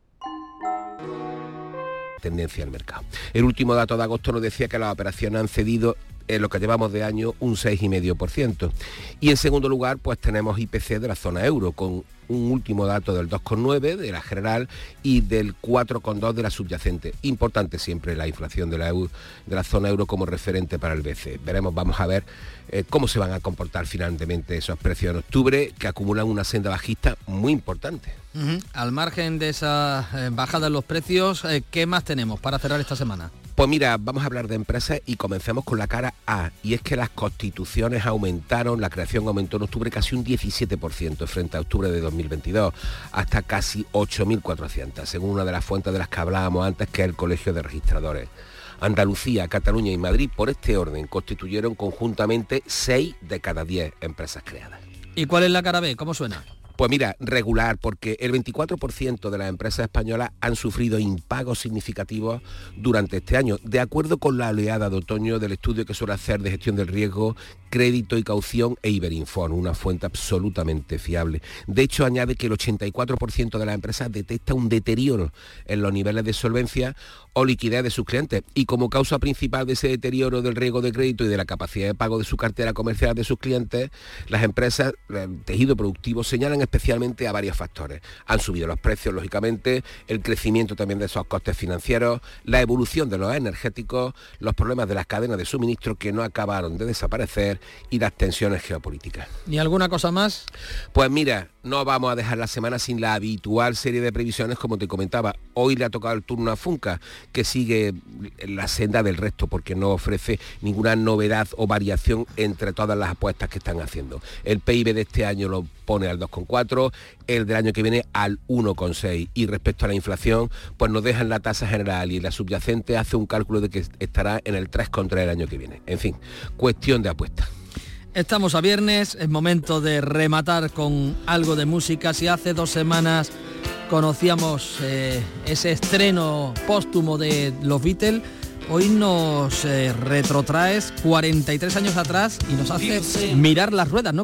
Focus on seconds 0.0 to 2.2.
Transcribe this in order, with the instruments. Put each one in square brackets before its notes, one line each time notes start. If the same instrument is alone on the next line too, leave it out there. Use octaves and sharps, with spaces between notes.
[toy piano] D#4 G5 C6
[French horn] G#3 [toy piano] E4 F#5 E6
[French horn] B2 [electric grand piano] D#3 F#4
[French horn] C5